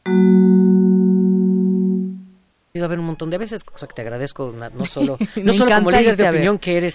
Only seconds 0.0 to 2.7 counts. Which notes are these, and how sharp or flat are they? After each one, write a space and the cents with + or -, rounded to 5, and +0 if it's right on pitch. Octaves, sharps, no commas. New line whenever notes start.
F#3 +25 A#3 -25 F#4 +0